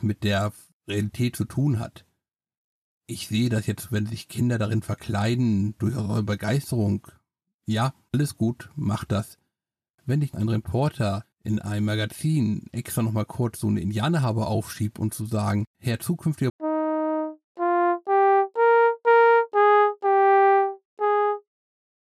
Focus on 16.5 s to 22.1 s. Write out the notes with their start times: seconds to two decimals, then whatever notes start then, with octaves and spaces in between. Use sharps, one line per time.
16.62 D#4
17.59 F4
18.08 G4
18.57 A#4
19.06 A#4
19.55 G#4
20.04 G4
21.00 G#4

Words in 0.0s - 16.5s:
mit der Realität zu tun hat. Ich sehe das jetzt, wenn sich Kinder darin verkleiden, durchaus eure Begeisterung. Ja, alles gut, macht das. Wenn ich einen Reporter in einem Magazin extra nochmal kurz so eine Indianerhabe aufschiebt und zu sagen, Herr zukünftiger